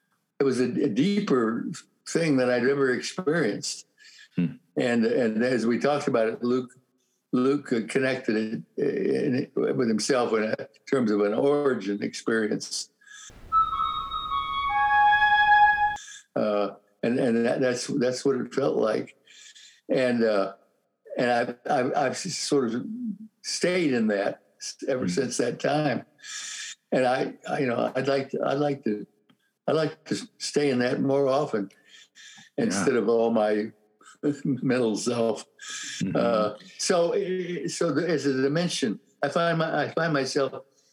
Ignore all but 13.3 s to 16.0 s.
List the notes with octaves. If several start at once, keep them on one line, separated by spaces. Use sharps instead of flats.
E6
D#6
C#6
D#6
C#6
G#5